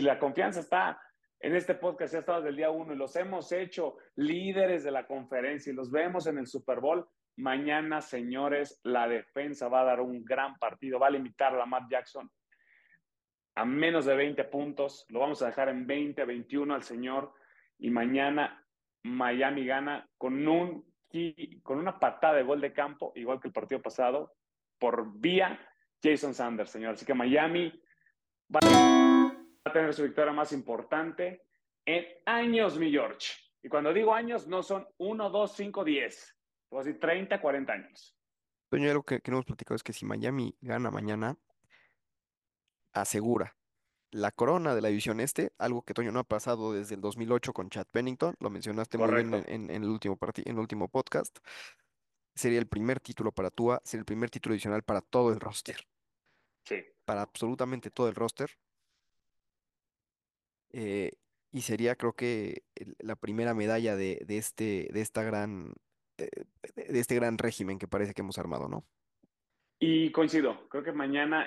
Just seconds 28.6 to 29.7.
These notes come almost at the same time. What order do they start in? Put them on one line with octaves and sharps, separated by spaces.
E4 C#5 C4 F#5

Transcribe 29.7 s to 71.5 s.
a tener su victoria más importante en años, mi George. Y cuando digo años, no son 1, 2, 5, 10. Voy a decir 30, 40 años. Toño, algo que, que no hemos platicado es que si Miami gana mañana, asegura la corona de la división este, algo que Toño no ha pasado desde el 2008 con Chad Pennington, lo mencionaste muy bien Correcto. en, en- en el último parti- en el último podcast. Sería el primer título para Tua, sería el primer título adicional para todo el roster, Sí. para absolutamente todo el roster. eh, y sería, creo que, la primera medalla de, de este, de esta gran, eh, de este gran régimen que parece que hemos armado, ¿no? Y coincido, creo que mañana,